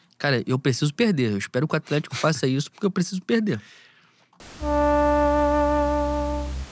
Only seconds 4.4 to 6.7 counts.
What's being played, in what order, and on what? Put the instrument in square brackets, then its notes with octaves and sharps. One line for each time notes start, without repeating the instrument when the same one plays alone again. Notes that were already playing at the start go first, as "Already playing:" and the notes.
[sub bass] C2 [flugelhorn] D4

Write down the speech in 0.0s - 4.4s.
Cara, eu preciso perder. Eu espero que o Atlético faça isso porque eu preciso perder.